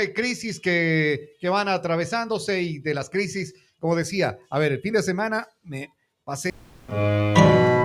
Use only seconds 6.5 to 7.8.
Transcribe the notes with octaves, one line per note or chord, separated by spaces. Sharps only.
G#2
B2 F3 G#3 D5 B5